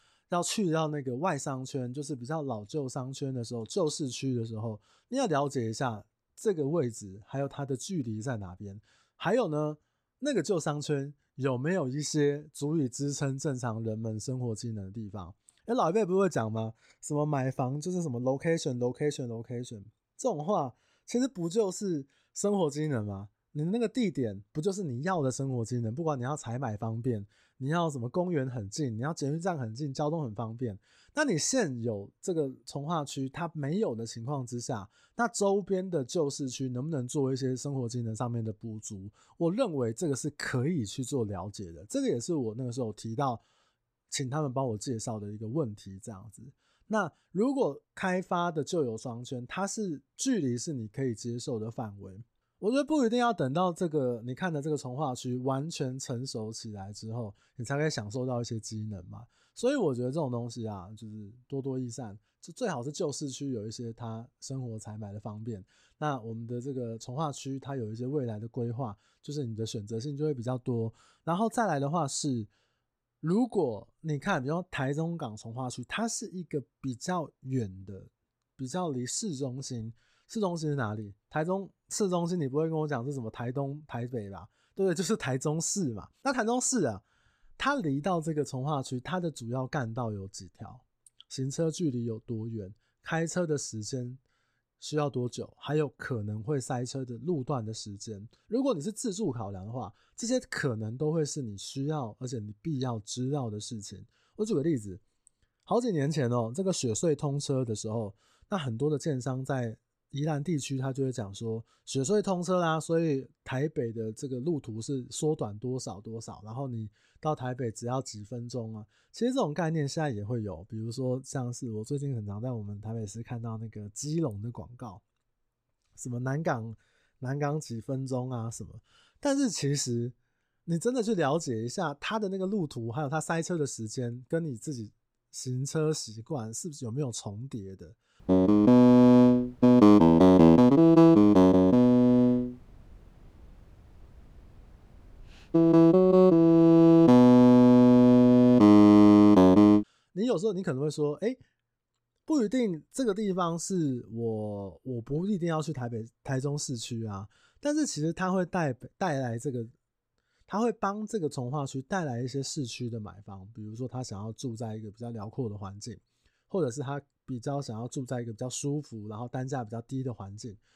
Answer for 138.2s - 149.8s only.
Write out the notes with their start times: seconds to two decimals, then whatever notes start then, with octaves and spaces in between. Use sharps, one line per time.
138.29 F#2
138.48 G#2
138.67 B2
139.62 B2
139.82 G#2
140.00 E2
140.20 F#2
140.39 E2
140.58 B2
140.71 C#3
140.77 E3
140.96 E3
141.16 G#2
141.35 F#2
141.53 F#2
141.73 B2
145.55 E3
145.73 E3
145.93 F#3
146.13 F#3
146.32 E3
147.08 B2
148.60 G#2
149.37 F#2
149.56 G#2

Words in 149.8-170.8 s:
你有时候你可能会说，诶。不一定这个地方是我，我不一定要去台北、台中市区啊。但是其实它会带带来这个，他会帮这个从化区带来一些市区的买方，比如说他想要住在一个比较辽阔的环境，或者是他比较想要住在一个比较舒服，然后单价比较低的环境。